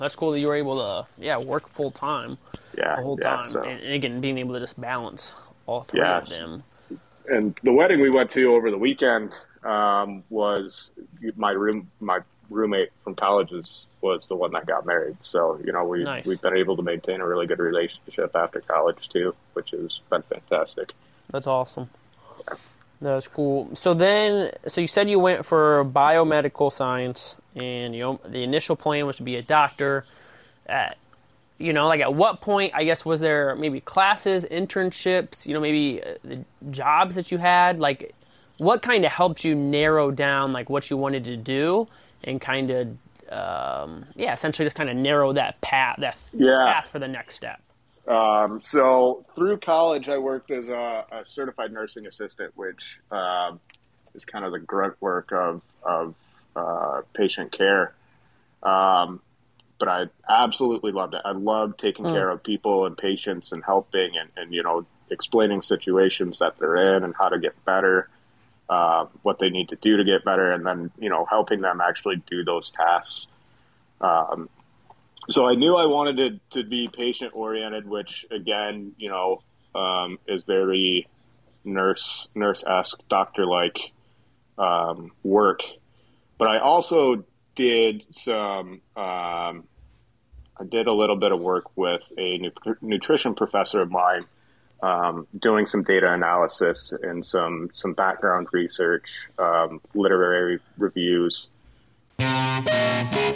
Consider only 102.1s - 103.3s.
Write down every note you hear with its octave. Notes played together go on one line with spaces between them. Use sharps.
C3
A#2 D#5
C#2 G#4